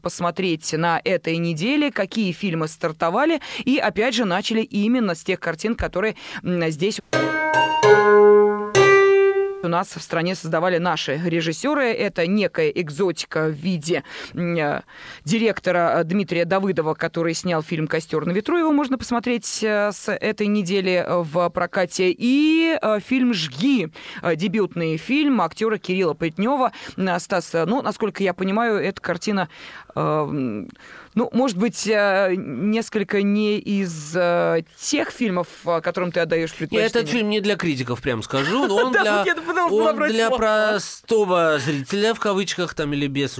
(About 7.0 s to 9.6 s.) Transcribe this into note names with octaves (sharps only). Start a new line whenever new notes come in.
D#4
A#5
G#3
G4